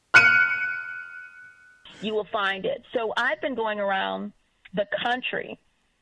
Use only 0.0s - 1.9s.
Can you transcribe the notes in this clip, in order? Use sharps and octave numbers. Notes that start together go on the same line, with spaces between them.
F6 F#6 C#7 D#7